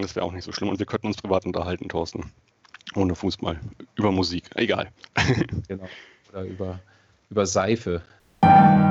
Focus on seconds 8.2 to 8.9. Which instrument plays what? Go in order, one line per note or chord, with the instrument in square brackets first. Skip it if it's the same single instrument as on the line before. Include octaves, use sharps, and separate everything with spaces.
[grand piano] G2 D#3 G5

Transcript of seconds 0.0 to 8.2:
das wäre auch nicht so schlimm. Und wir könnten uns privat unterhalten, Thorsten. Ohne Fußball. Über Musik. Egal. genau. Oder über, über Seife.